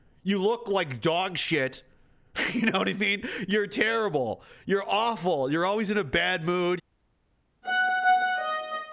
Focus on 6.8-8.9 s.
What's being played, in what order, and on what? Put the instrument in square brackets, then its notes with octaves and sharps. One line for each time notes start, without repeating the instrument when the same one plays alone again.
[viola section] F#5
F#5
D#5